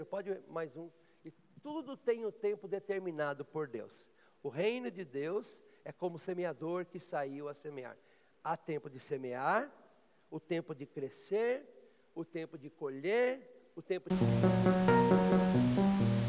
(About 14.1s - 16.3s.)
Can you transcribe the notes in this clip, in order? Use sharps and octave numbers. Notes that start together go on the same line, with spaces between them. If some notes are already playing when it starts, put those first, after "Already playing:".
Already playing: F#3
A#2
F#3
F#3
B2 A#4
F#3
F#3
B2
G3
A#2